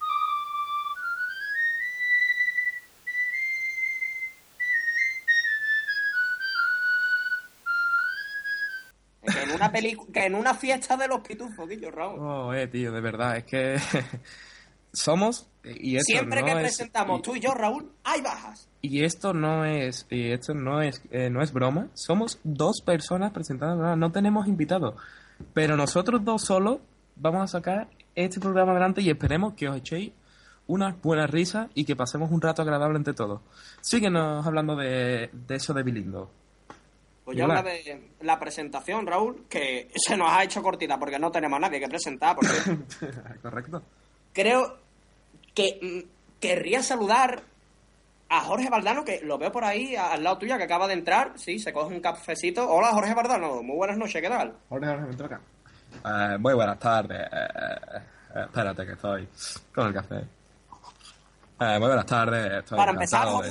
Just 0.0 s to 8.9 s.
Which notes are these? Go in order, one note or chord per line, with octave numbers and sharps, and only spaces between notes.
D#6
D6
D#6
D6
D6
F#6
F6
F#6
G6
G#6
A#6
B6
B6
B6
C7
B6
A#6
A#6
C7
A#6
A6
A6
G#6
F#6
G6
F6
F#6
F6
F6
F#6
G6
G#6
G#6
G6